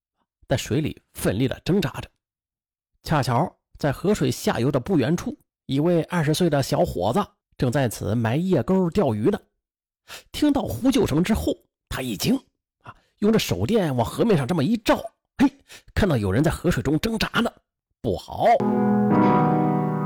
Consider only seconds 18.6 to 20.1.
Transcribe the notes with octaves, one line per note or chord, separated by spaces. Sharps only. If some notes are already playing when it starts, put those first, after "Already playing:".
Already playing: B2 G#3 B3
D#3 G3 B3 D#4 F#4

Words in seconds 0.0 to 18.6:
在水里奋力的挣扎着。恰巧在河水下游的不远处，一位二十岁的小伙子正在此埋叶钩钓鱼呢。听到呼救声之后，他一惊，啊，用着手电往河面上这么一照，嘿，看到有人在河水中挣扎呢，不好，